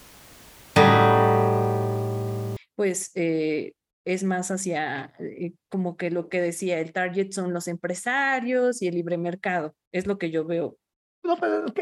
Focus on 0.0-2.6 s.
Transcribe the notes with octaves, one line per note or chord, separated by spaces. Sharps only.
A2 G3 D#4 F#4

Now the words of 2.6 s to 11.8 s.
pues eh, es más hacia eh, como que lo que decía, el target son los empresarios y el libre mercado, es lo que yo veo. No, pero